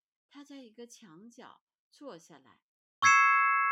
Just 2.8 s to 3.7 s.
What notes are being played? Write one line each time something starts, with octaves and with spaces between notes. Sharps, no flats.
C#6 E6 G#6 C7 C#7 E7